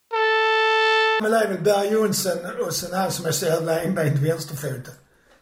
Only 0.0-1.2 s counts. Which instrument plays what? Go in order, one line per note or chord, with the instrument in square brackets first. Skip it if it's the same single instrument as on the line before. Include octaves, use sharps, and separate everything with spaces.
[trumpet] A4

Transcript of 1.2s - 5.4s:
men det är väl Berg Jonsson och sen han som är så jävla enbent vänsterfotad.